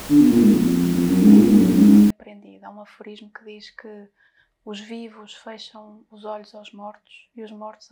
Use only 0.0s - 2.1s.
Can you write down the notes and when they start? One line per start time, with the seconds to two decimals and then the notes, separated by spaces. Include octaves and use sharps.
0.09 D3
0.20 B2
0.31 A#2
0.42 G#2
0.52 F2
0.94 F2
1.08 F#2
1.23 G#2
1.37 A#2
1.48 G#2
1.58 F#2
1.69 F#2
1.79 G#2